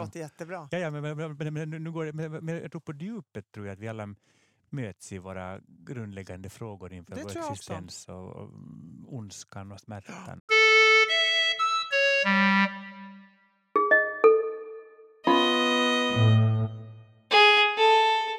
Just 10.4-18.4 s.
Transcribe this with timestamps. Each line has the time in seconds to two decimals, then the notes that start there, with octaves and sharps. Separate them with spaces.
10.50 A4
11.09 E5
11.59 E6
11.91 C#5
12.24 G3
13.76 G#4
13.91 D#5
14.24 A4
15.27 B3 C#4 F4 D#5 B5
16.13 A2
17.31 G#4
17.77 A4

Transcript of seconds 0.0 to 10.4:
låter jättebra. Ja, ja men, men, men, men, nu går det, men, men jag tror på djupet tror jag att vi alla möts i våra grundläggande frågor inför Det vår jag existens och, och ondskan och smärtan.